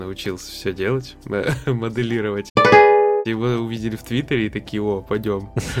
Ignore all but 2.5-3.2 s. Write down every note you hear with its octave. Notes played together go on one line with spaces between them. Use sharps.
D5
B4
G#4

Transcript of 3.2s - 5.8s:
Его увидели в Твиттере и такие, о, пойдем,